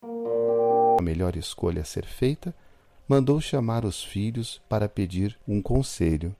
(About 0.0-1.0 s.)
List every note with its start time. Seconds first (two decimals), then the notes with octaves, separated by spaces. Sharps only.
0.02 A#3
0.25 A#2
0.48 G4
0.70 D4